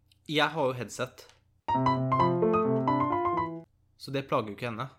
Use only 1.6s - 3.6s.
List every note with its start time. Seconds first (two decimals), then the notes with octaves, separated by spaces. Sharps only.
1.68 A#5
1.74 C3
1.86 B5
1.97 C3
2.12 C6
2.19 F3 B5
2.42 A3
2.54 D#6
2.65 C3
2.87 D4 B5
3.00 C6
3.10 F4 B5
3.25 C6
3.32 E3 B5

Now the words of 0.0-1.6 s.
Jeg har jo headset,